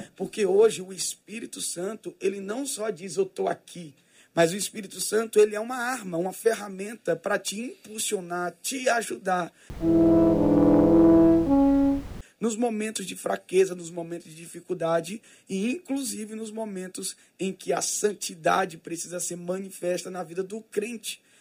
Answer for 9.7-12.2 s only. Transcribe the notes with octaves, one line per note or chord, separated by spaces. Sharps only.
G#2 E3 E4
D4
E4
C#4